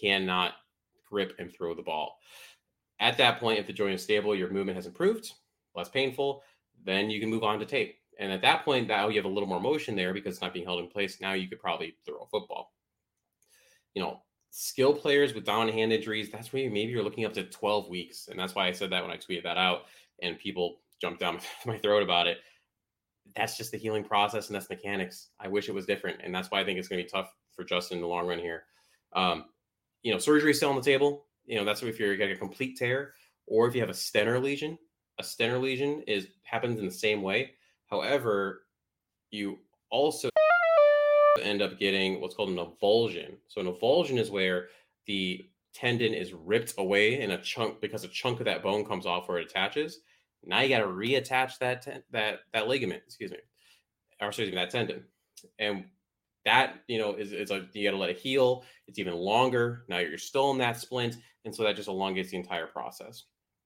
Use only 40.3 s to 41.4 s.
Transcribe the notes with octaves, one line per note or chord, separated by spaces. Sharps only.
D#5
F5
E5
D5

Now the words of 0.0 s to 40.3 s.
cannot grip and throw the ball. At that point, if the joint is stable, your movement has improved, less painful, then you can move on to tape. And at that point, now you have a little more motion there because it's not being held in place. Now you could probably throw a football. You know, skill players with down hand injuries, that's where maybe you're looking up to 12 weeks. And that's why I said that when I tweeted that out and people jumped down my throat about it. That's just the healing process and that's mechanics. I wish it was different. And that's why I think it's going to be tough for Justin in the long run here. Um, you know, surgery is still on the table. You know, that's if you're getting a complete tear or if you have a Stener lesion. A Stener lesion is happens in the same way. However, you also